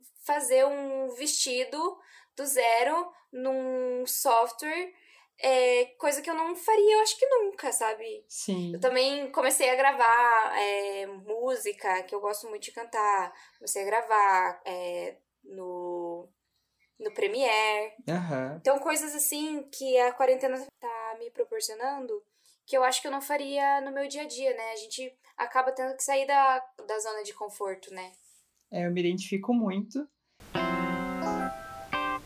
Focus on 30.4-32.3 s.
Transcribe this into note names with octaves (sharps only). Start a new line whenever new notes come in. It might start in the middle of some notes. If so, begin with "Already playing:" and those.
F3 F#3 C4 E4 C5
E4 G#4
E5 G5
D4 G4 C5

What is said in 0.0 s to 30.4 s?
fazer um vestido do zero num software, é, coisa que eu não faria, eu acho que nunca, sabe? Sim. Eu também comecei a gravar é, música, que eu gosto muito de cantar. Comecei a gravar é, no no Premiere. Uhum. Então, coisas assim que a quarentena tá me proporcionando que eu acho que eu não faria no meu dia a dia, né? A gente acaba tendo que sair da, da zona de conforto, né? É, eu me identifico muito,